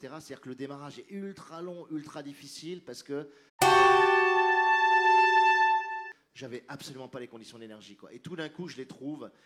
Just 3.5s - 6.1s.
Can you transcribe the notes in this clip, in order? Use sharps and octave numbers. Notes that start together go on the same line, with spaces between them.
F#4 G4 A5